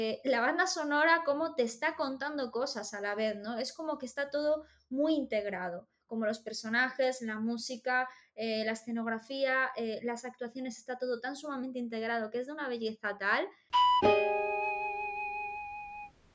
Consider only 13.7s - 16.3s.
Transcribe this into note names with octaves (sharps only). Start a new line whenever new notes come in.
B5
G4 G#4 D#5 G#5